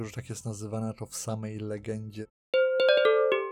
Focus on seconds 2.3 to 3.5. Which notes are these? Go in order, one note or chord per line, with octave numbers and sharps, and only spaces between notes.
C5
C5
D5
C5
A4
G4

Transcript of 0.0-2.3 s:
że tak jest nazywana, to w samej legendzie